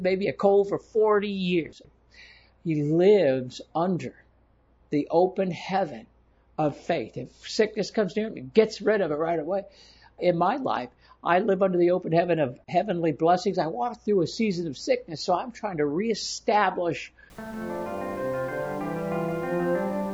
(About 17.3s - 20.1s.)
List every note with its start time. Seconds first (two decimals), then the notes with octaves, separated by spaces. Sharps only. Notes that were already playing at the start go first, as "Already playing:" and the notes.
17.38 A3
17.54 F2 A3
17.70 D4
17.86 G2 F4
18.01 C4
18.17 C3 C5
18.34 F4
18.48 D3 C5
18.65 G3
18.81 E3 G4
18.96 G3
19.12 F4
19.29 F4
19.43 F3 C4
19.60 C4
19.75 G3 D4
19.91 D4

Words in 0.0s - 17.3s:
maybe a cold for 40 years. He lives under the open heaven of faith. If sickness comes near him, he gets rid of it right away in my life. I live under the open heaven of heavenly blessings. I walk through a season of sickness, so I'm trying to reestablish